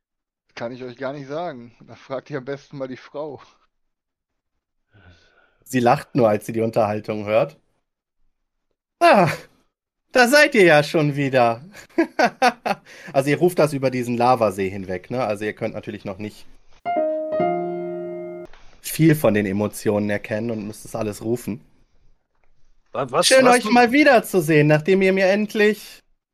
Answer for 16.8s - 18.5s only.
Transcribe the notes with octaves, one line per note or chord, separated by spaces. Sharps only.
F5
D#4 D#5
D#5
F3 F5